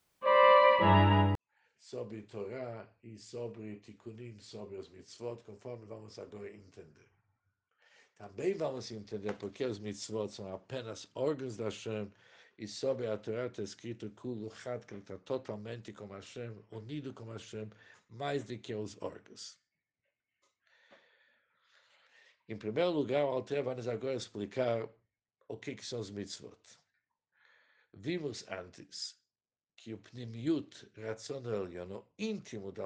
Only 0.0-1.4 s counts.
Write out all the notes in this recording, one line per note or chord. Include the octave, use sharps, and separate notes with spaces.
C5 D5 B5
G2 D4 E4 G#4 A#5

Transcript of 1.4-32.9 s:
sobre Torá e sobre Tikkunim, sobre os mitzvot, conforme vamos agora entender. Também vamos entender porque os mitzvot são apenas órgãos da Hashem e sobre a Torá está escrito Kulu Chad, que está totalmente com Hashem, unido com Hashem, mais do que os órgãos. Em primeiro lugar, o Alter vai nos agora explicar o que, que são os mitzvot. Vimos antes que o pnimiut, ração o íntimo da